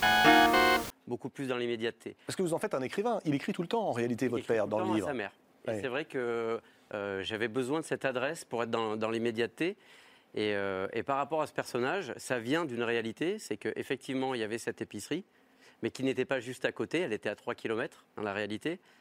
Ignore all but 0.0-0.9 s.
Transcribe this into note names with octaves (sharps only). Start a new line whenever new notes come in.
A2 F#5 G#5
A#3 D#4 F4
F#4 C5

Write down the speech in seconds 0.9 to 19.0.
beaucoup plus dans l'immédiateté. Parce que vous en faites un écrivain, il écrit tout le temps en réalité, votre père, dans le livre. À sa mère. C'est vrai que euh, j'avais besoin de cette adresse pour être dans, l'immédiateté. Euh, et, par rapport à ce personnage, ça vient d'une réalité, c'est qu'effectivement, il y avait cette épicerie, mais qui n'était pas juste à côté, elle était à 3 km dans la réalité,